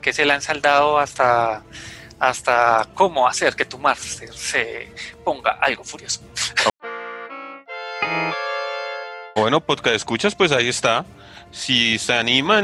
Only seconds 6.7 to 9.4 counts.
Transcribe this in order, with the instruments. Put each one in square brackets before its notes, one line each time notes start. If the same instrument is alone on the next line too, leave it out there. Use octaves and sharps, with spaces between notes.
[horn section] F3 A#3 D4
G2 C#4 E4
A4 C5 F5
[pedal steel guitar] E3 D#4 G#4
C#5 D6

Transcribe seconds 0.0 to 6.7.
qué se lanza el dado hasta, hasta cómo hacer que tu máster se ponga algo furioso. Ah,